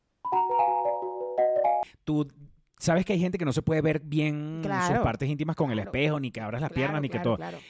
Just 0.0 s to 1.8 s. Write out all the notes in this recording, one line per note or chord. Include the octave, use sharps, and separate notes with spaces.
B5
F#4 F#5 A#5
B4 A#5
F5 G#5
F#4
D5
F#4
B4
F#4 D#5 F#5
D5
F5 G#5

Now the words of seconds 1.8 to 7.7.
tú sabes que hay gente que no se puede ver bien Claro. sus partes íntimas con el espejo, ni que abras las Claro, piernas, ni que todo. claro.